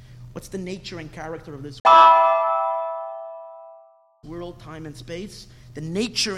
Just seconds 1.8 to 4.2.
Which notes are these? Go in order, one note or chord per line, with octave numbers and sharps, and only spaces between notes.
E5 G5 A5 B5 D6 E6